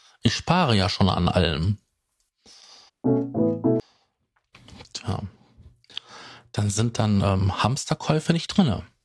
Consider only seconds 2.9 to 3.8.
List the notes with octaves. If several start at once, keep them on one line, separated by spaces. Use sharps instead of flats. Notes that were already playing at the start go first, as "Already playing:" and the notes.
B2 A3 C#4
A2 E3 B3
B2 A3 E4